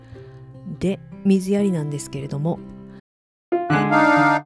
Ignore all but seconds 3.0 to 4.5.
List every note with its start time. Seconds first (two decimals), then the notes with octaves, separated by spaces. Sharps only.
3.52 F4
3.70 D2 D3 G#3 F#6
3.91 D4 D#4 F5
4.16 D3